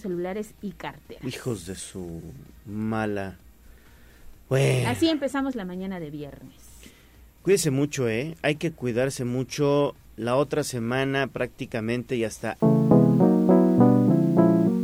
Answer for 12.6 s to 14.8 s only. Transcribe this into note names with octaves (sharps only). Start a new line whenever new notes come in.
C#3 E3 A3
C3 E3 G#3 B3
F#3 A#3 D#4
F#3 B3 E4
B2 G3 B3 D4
D3 F3 G#3 C4 E4
A#2 F3 G#3 C#4 E4
F#3 A#3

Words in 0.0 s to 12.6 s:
celulares y carteras. Hijos de su mala. Así empezamos la mañana de viernes. Cuídese mucho, ¿eh? Hay que cuidarse mucho. La otra semana prácticamente y hasta